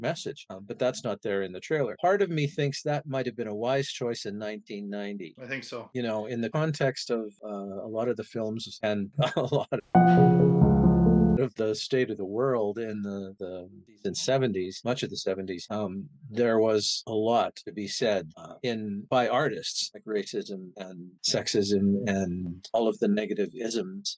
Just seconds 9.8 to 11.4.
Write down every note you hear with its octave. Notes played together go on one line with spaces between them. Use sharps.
F3 F#5
C#3
C#3
C#2
F3
A3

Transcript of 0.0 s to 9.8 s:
message, um, but that's not there in the trailer. Part of me thinks that might have been a wise choice in 1990. I think so. You know, in the context of uh, a lot of the films and a lot